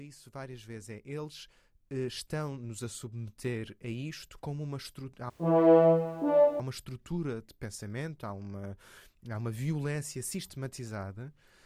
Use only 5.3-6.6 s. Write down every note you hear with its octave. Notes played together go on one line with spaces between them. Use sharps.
E3
D4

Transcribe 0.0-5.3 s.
isso várias vezes. É, eles estão-nos a submeter a isto como uma há